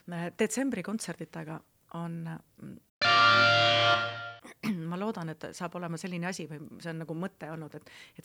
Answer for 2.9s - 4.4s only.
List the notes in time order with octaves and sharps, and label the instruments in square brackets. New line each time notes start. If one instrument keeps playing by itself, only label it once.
[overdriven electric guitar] D5 F5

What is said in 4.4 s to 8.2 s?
ma loodan, et saab olema selline asi või see on nagu mõte olnud, et, et